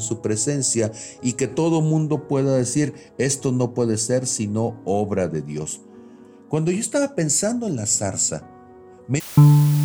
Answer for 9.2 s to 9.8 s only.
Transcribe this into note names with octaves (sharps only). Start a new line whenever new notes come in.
D3